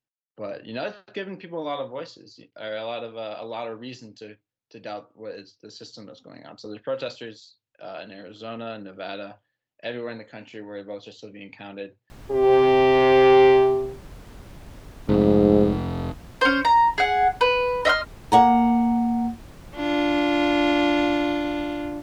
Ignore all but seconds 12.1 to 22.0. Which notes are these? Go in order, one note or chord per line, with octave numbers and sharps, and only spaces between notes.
C3 G4
F1 G#2
C#4 C5
A#5
G#4 F#5
B4
D#5 E5 C6 F6
A#3 F#5 A#5
D4 F4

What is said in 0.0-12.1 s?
but you know, it's given people a lot of voices or a lot of uh, a lot of reason to to doubt what is the system that's going on. So there's protesters uh, in Arizona, Nevada, everywhere in the country where votes are still being counted.